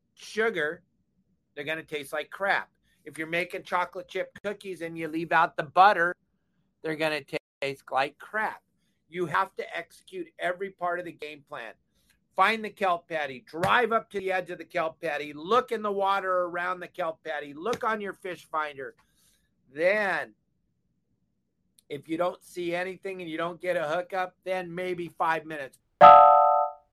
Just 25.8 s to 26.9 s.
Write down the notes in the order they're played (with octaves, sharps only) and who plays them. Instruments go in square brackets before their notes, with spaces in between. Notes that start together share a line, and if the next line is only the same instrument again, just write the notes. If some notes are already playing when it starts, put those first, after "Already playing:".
[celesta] D5 F5 F#5 A5 D#6 E6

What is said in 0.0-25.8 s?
sugar, they're going to taste like crap. If you're making chocolate chip cookies and you leave out the butter, they're going to taste like crap. You have to execute every part of the game plan. Find the kelp paddy, drive up to the edge of the kelp paddy, look in the water around the kelp paddy, look on your fish finder. Then, if you don't see anything and you don't get a hookup, then maybe five minutes.